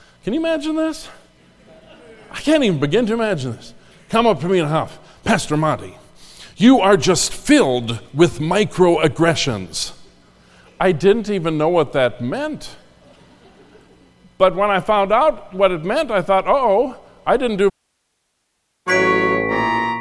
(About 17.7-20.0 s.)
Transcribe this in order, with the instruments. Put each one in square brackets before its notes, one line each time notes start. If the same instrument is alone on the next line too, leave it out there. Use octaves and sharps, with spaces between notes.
[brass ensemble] A1 [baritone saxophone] F#3 [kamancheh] C#5 [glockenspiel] C#6 B6 D7
[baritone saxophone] A#2 [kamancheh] A#5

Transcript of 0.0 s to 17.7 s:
Can you imagine this? I can't even begin to imagine this. Come up to me and huff. Pastor Monty, you are just filled with microaggressions. I didn't even know what that meant. But when I found out what it meant, I thought, oh, I didn't do a